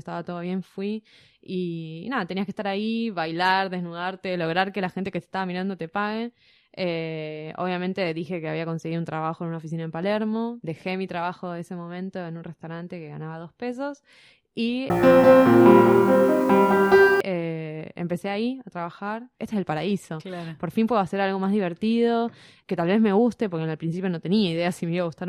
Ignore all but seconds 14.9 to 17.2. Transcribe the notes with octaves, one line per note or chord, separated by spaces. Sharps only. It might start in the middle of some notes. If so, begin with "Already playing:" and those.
Already playing: A#1
C4
C4
A#2
G3
G3
C4
D#4
G3
G4
G4